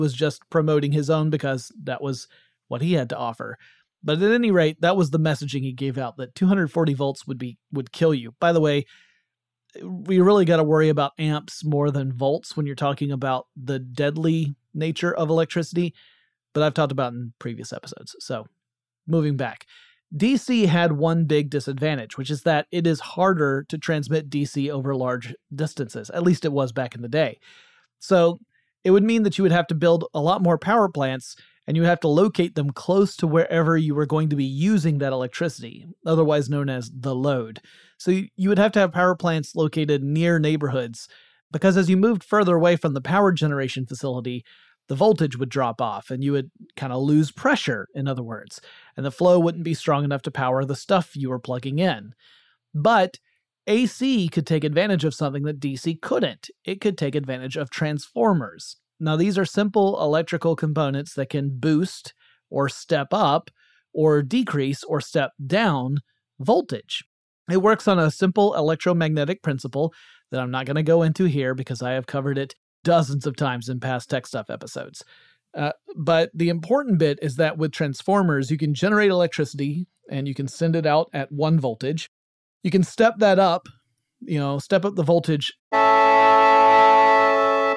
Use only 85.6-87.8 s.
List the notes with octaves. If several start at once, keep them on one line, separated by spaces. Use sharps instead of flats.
C#4 A4 E5 A5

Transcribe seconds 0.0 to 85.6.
was just promoting his own because that was what he had to offer. But at any rate, that was the messaging he gave out that 240 volts would be would kill you. By the way, we really got to worry about amps more than volts when you're talking about the deadly nature of electricity, but I've talked about in previous episodes. So, moving back. DC had one big disadvantage, which is that it is harder to transmit DC over large distances. At least it was back in the day. So, it would mean that you would have to build a lot more power plants and you have to locate them close to wherever you were going to be using that electricity, otherwise known as the load. So you would have to have power plants located near neighborhoods, because as you moved further away from the power generation facility, the voltage would drop off and you would kind of lose pressure, in other words, and the flow wouldn't be strong enough to power the stuff you were plugging in. But AC could take advantage of something that DC couldn't. It could take advantage of transformers. Now, these are simple electrical components that can boost or step up or decrease or step down voltage. It works on a simple electromagnetic principle that I'm not going to go into here because I have covered it dozens of times in past tech stuff episodes. Uh, but the important bit is that with transformers, you can generate electricity and you can send it out at one voltage. You can step that up you know, step up the voltage